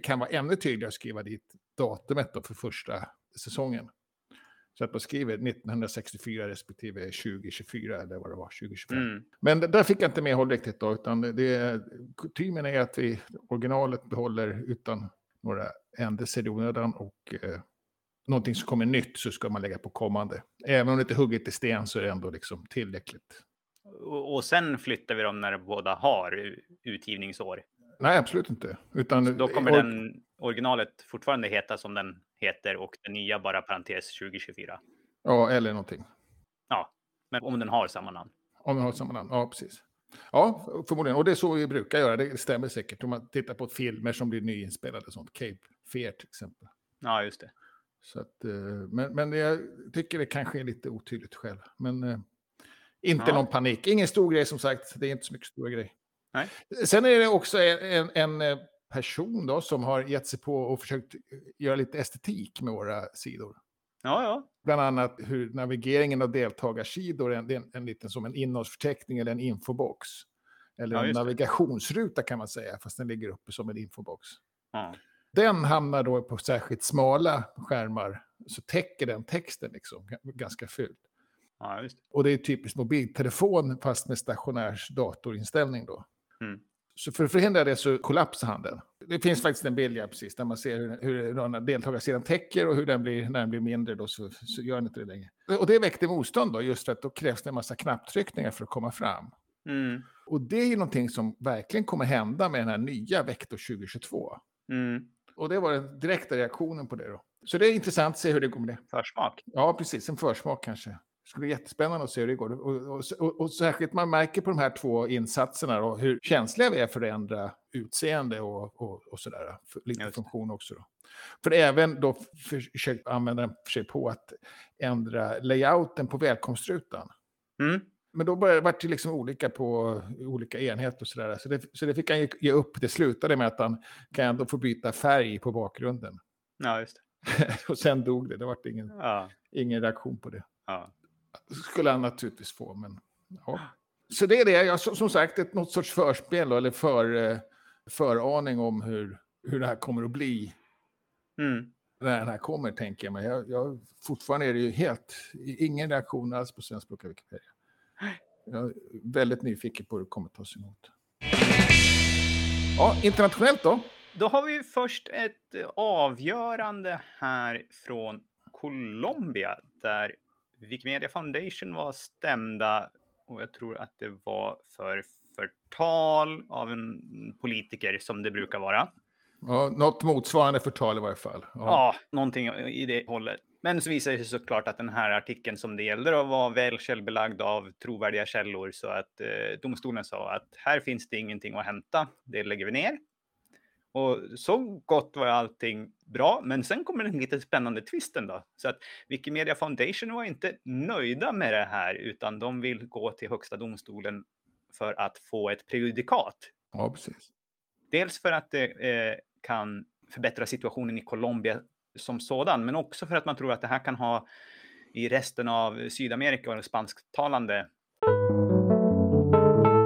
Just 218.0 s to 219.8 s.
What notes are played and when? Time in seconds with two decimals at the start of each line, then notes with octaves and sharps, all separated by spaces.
218.03 A4
218.07 G#2 B4
218.29 G#2
218.49 F#3
218.70 A3
218.91 F#2
219.12 D3
219.33 G#3 A4
219.55 A2
219.65 A4